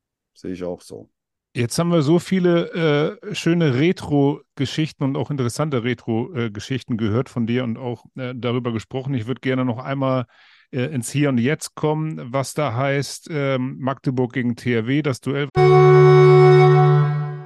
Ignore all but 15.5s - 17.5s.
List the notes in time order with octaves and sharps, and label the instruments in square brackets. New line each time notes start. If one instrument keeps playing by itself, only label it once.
[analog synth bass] D3 [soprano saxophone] F#4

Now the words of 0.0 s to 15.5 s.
sehe ich auch so. Jetzt haben wir so viele äh, schöne Retro-Geschichten und auch interessante Retro-Geschichten gehört von dir und auch äh, darüber gesprochen. Ich würde gerne noch einmal äh, ins Hier und Jetzt kommen, was da heißt ähm, Magdeburg gegen THW, das Duell,